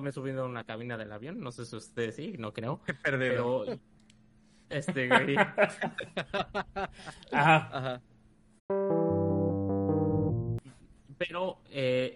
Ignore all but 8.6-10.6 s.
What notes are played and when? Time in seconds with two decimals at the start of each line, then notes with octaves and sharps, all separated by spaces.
8.70 G3
8.90 E3
9.10 G2
9.30 G2
9.49 G2
9.69 G2
9.89 D#3
10.09 A1
10.29 A#2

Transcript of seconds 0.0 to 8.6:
me he subido a una cabina del avión, no sé si ustedes sí, no creo. Pero este güey. Ajá.